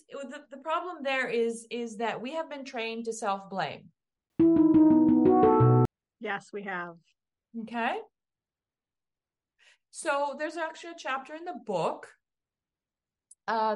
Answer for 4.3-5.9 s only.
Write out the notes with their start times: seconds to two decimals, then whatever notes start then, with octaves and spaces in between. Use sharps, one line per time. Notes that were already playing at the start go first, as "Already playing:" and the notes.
4.40 E4
4.56 D#4
4.74 D#4
4.90 B3
5.09 B3
5.25 F#4
5.43 A4
5.60 B2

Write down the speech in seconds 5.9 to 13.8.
Yes, we have. Okay. So there's actually a chapter in the book. Uh,